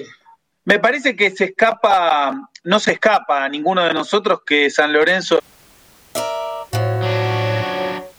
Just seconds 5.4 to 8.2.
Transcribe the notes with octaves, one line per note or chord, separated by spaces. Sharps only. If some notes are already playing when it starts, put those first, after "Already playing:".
A#4 D5 E5
F#2 A2 F3 F#4 C#5
F#3 D4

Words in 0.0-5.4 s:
me parece que se escapa, no se escapa a ninguno de nosotros que San Lorenzo